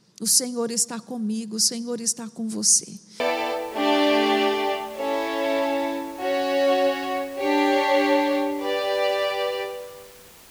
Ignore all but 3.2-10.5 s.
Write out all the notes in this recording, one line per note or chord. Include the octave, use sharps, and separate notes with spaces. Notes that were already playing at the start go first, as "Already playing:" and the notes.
Already playing: B3 E4 A4 D5 G5
A3 D4 G4 D5
C#4 E4 A4 C#5
C#4 F#4 C#5
D4 G4 C#5
G4 B4 D5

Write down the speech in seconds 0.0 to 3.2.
o Senhor está comigo, o Senhor está com você,